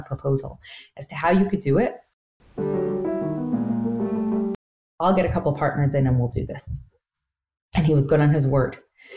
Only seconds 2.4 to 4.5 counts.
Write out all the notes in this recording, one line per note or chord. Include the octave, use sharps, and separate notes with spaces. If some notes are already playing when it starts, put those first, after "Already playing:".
D3 G3
F#3
F#3
E4
D#3
B3
A#2 G#3
A#2
A#3
G3 A3
G3
G3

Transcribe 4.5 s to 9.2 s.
I'll get a couple partners in and we'll do this. And he was good on his word.